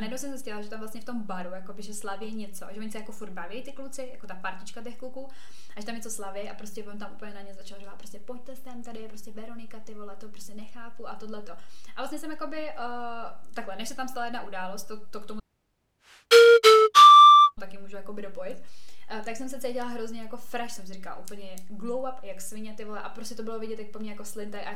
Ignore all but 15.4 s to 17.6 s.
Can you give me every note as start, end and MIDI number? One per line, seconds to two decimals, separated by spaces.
16.32 16.56 70
16.64 16.86 69
16.95 17.45 86